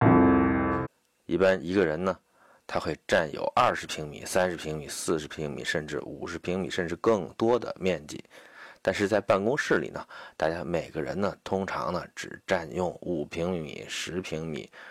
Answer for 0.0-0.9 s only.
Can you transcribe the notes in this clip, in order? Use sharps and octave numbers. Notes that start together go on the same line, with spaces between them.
C2 F2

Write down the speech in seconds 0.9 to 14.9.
一般一个人呢，他会占有二十平米、三十平米、四十平米，甚至五十平米，甚至更多的面积。但是在办公室里呢，大家每个人呢，通常呢，只占用五平米、十平米、